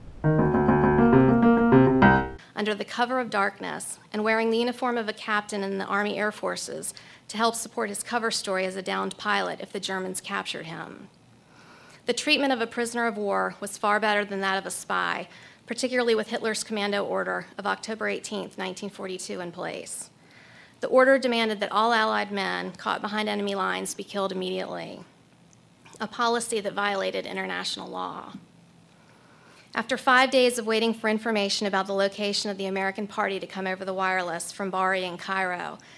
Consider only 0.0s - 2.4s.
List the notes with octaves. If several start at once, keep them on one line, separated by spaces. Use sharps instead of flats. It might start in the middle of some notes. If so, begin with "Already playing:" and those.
D#3
D2
D2
D2
D2
A#3
C3
A#3
A#3
A#3
C3
C3
C2